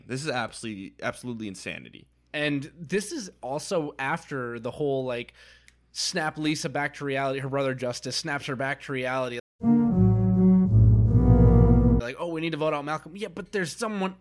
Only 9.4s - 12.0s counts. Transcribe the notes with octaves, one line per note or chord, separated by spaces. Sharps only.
D3 A#3
A1 F#3
F#3
A#1 F#2 A2
A#1 G#2 B2 E3 A#3 B3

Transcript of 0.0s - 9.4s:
This is absolutely absolutely insanity. And this is also after the whole like snap Lisa back to reality. Her brother Justice snaps her back to reality.